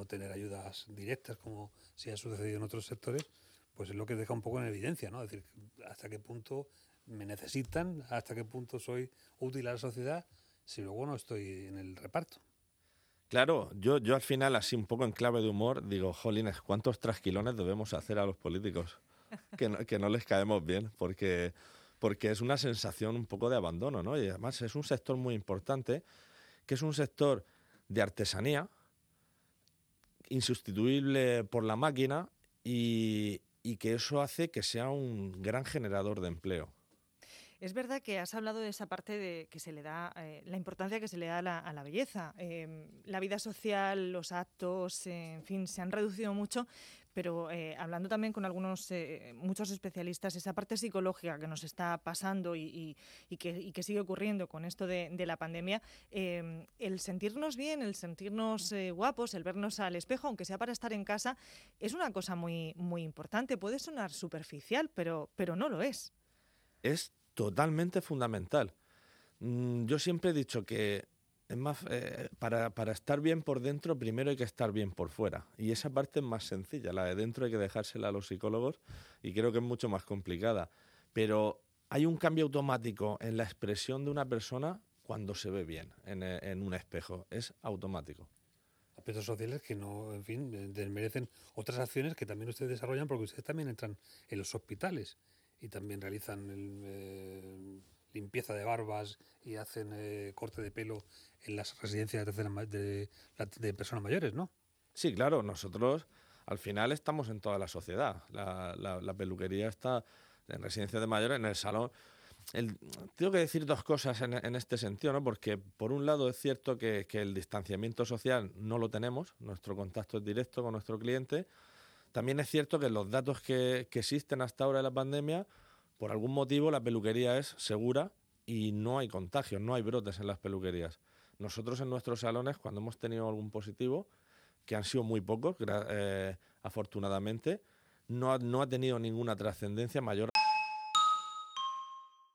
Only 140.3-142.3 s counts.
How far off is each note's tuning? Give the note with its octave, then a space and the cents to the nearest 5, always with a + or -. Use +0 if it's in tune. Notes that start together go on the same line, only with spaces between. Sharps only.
A5 -45
D#6 +25
C6 +35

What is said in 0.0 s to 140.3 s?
no tener ayudas directas, como si ha sucedido en otros sectores, pues es lo que deja un poco en evidencia, ¿no? Es decir, hasta qué punto me necesitan, hasta qué punto soy útil a la sociedad, si luego no estoy en el reparto. Claro, yo, yo al final, así un poco en clave de humor, digo, jolines, ¿cuántos trasquilones debemos hacer a los políticos? Que no, que no les caemos bien, porque, porque es una sensación un poco de abandono, ¿no? Y además es un sector muy importante, que es un sector de artesanía, insustituible por la máquina, y, y que eso hace que sea un gran generador de empleo. Es verdad que has hablado de esa parte de que se le da, eh, la importancia que se le da a la, belleza. Em, la vida social, los actos, en fin, se han reducido mucho, pero eh, hablando también con algunos, eh, muchos especialistas, esa parte psicológica que nos está pasando y, que, sigue ocurriendo con esto de, la pandemia, em, el sentirnos bien, el sentirnos guapos, el vernos al espejo, aunque sea para estar en casa, es una cosa muy, muy importante. Puede sonar superficial, pero, pero no lo es. Es totalmente fundamental. Mm, yo siempre he dicho que es más, eh, para, para, estar bien por dentro, primero hay que estar bien por fuera. Y esa parte es más sencilla. La de dentro hay que dejársela a los psicólogos y creo que es mucho más complicada. Pero hay un cambio automático en la expresión de una persona cuando se ve bien en, eh, en un espejo. Es automático. Aspectos sociales que no, en fin, merecen otras acciones que también ustedes desarrollan porque ustedes también entran en los hospitales y también realizan eh, limpieza de barbas y hacen eh, corte de pelo en las residencias de, de, personas mayores, ¿no? Sí, claro, nosotros al final estamos en toda la sociedad. La, la, peluquería está en residencias de mayores, en el salón. tengo que decir dos cosas en, en, este sentido, ¿no? porque por un lado es cierto que, que, el distanciamiento social no lo tenemos, nuestro contacto es directo con nuestro cliente, también es cierto que los datos que, existen hasta ahora de la pandemia, por algún motivo la peluquería es segura y no hay contagios, no hay brotes en las peluquerías. Nosotros en nuestros salones, cuando hemos tenido algún positivo, que han sido muy pocos, eh, afortunadamente, no ha, no ha, tenido ninguna trascendencia mayor